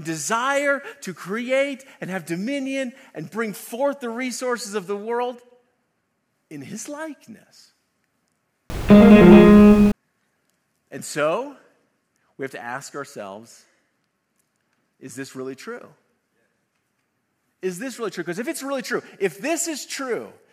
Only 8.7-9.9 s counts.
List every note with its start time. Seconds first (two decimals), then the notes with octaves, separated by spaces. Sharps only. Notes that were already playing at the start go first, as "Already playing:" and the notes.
8.90 G#3
9.01 A#3
9.11 G#3
9.21 F3
9.31 G#3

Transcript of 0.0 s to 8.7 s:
desire to create and have dominion and bring forth the resources of the world in His likeness.